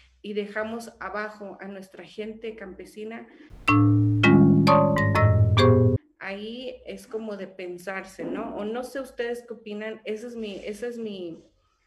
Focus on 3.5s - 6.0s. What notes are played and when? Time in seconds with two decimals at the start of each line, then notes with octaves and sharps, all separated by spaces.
3.68 A2 D4 E6
4.23 D#3 G3 G#3 C#4 F4
4.67 C#5 D5 A5 C6 C#6 D#6
4.96 G#2 A#6
5.15 F#2 A2 D#5 E6 A#6
5.57 A#2 B3 G4 G#4 C5 C#6